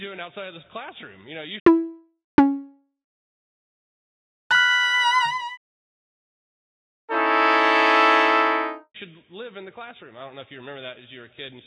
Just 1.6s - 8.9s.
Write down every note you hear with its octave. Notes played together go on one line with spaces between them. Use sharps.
E4
C#4
B5 F6 F#6
C#4 D#4 E4 A4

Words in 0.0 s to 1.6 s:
doing outside of this classroom? You know, you